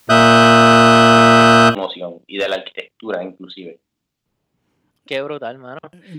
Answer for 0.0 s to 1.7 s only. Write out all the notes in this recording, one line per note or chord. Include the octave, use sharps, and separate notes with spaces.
A#2 E5 D#6 F#6 G6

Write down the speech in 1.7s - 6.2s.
noción y de la arquitectura inclusive. Qué brutal, mano.